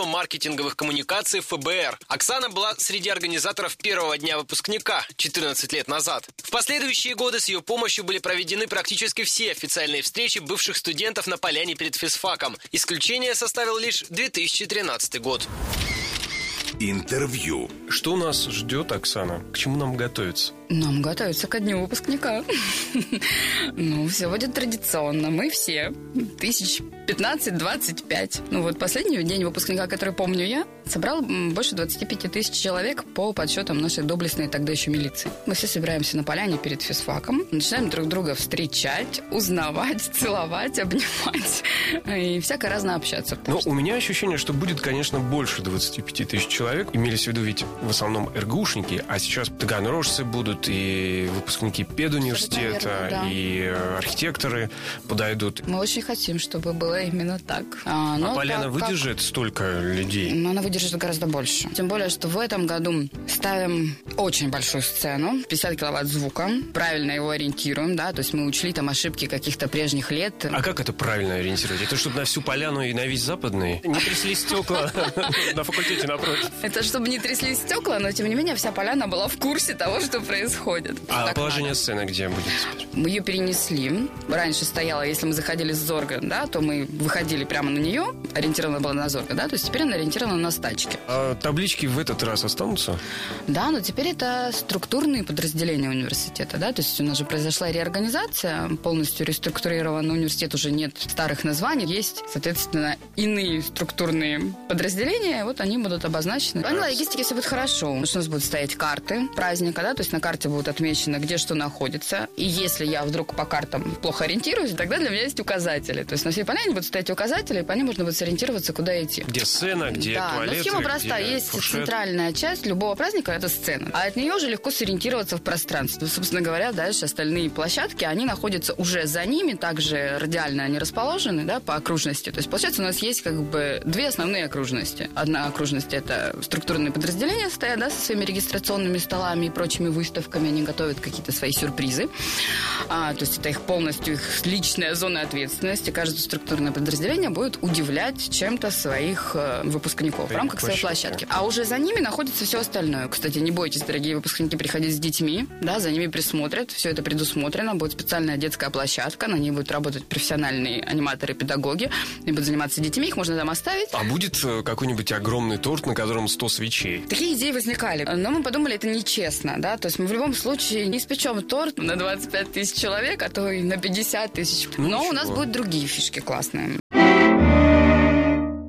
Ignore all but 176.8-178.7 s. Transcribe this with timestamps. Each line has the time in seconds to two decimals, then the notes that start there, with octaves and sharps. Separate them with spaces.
176.95 F#3 A3 C4 E4 G4
177.38 D#2 D4 D#5